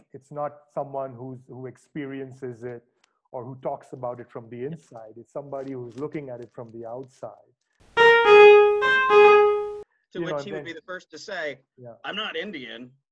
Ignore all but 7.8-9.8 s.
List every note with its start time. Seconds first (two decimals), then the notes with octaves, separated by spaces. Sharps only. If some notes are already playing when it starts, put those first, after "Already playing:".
7.97 A#4
8.25 G#4
8.82 C5
9.10 G#4